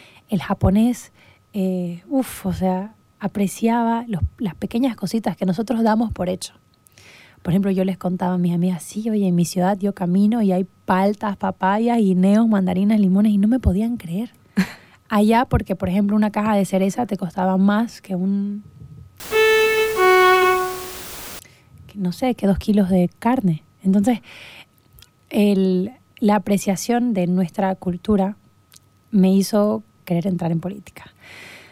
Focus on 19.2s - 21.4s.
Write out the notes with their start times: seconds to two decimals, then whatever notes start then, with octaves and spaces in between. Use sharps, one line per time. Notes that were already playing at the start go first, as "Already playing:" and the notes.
19.33 A4
19.98 F#4